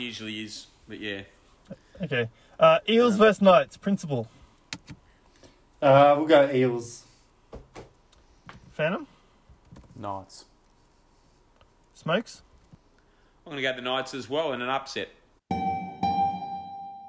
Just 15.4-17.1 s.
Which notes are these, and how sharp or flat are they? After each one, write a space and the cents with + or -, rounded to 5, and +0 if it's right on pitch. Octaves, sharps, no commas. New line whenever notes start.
G5 -25
G5 +15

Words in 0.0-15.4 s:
usually is, but yeah. Okay. Uh, Eels versus Knights. Principal. Uh, we'll go Eels. Phantom. Knights. Smokes. I'm going to go the Knights as well in an upset.